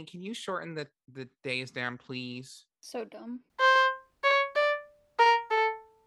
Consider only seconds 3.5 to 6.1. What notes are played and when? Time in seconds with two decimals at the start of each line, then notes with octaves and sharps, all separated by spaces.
3.60 C5
4.24 C#5
4.56 D5
5.19 A#4
5.51 A4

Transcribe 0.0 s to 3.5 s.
Can you shorten the the days down, please?" So dumb.